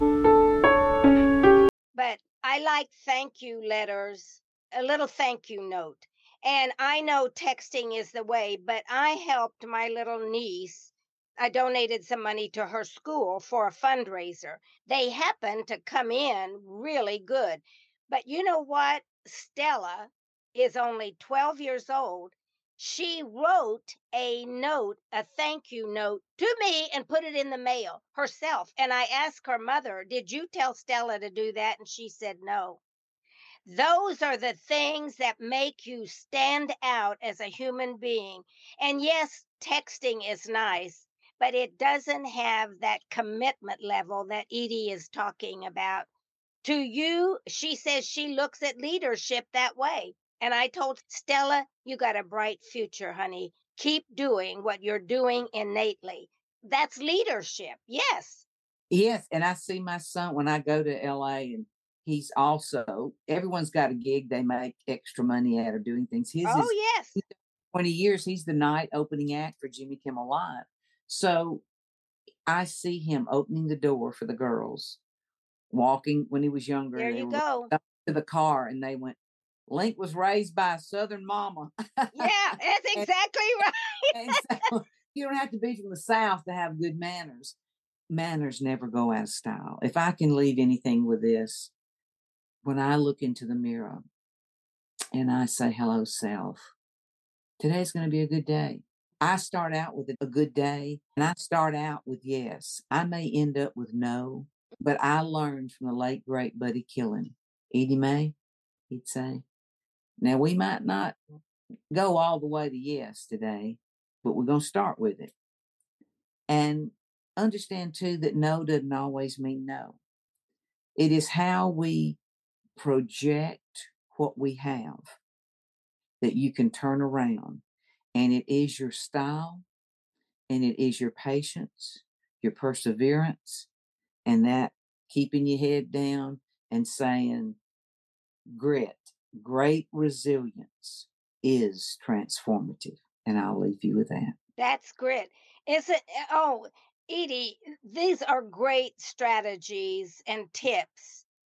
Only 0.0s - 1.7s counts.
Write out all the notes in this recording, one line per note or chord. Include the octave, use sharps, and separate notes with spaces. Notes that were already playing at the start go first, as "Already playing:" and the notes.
Already playing: D4 A4
A4
C#5
C#4
G4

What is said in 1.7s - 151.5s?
but I like thank you letters, a little thank you note. And I know texting is the way, but I helped my little niece. I donated some money to her school for a fundraiser. They happened to come in really good. But you know what? Stella is only 12 years old. She wrote a note, a thank you note to me and put it in the mail herself. And I asked her mother, Did you tell Stella to do that? And she said no. Those are the things that make you stand out as a human being. And yes, texting is nice, but it doesn't have that commitment level that Edie is talking about. To you, she says she looks at leadership that way. And I told Stella, you got a bright future, honey. Keep doing what you're doing innately. That's leadership. Yes. Yes. And I see my son when I go to LA and he's also, everyone's got a gig they make extra money at or doing things. His oh, is, yes. 20 years, he's the night opening act for Jimmy Kimmel Live. So I see him opening the door for the girls walking when he was younger. There you go. To the car, and they went. Linc was raised by a Southern mama. yeah, that's exactly right. so you don't have to be from the South to have good manners. Manners never go out of style. If I can leave anything with this, when I look into the mirror and I say, hello, self. Today's going to be a good day. I start out with a good day and I start out with yes. I may end up with no, but I learned from the late great Buddy Killen. Edie Mae, he'd say. Now we might not go all the way to yes today, but we're going to start with it. And understand too that no doesn't always mean no. It is how we project what we have that you can turn around. And it is your style and it is your patience, your perseverance, and that keeping your head down and saying, grit, great resilience is transformative. And I'll leave you with that. That's grit. Is it? Eh, oh, Edie, these are great strategies and tips